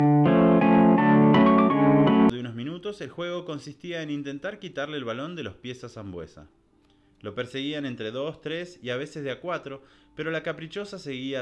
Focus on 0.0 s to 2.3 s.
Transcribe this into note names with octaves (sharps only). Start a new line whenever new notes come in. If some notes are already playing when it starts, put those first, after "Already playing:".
Already playing: D3
F3 A3 C#4
F3 A3 C#4 G#5
D3 F#3 A3 A5
F#3 A3 C#4 B5
C#6
D6
D3 G#3 C#4 C#6
F#3 A3 C#4 B5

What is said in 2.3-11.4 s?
de unos minutos, el juego consistía en intentar quitarle el balón de los pies a Zambuesa. Lo perseguían entre dos, tres y a veces de a cuatro, pero la caprichosa seguía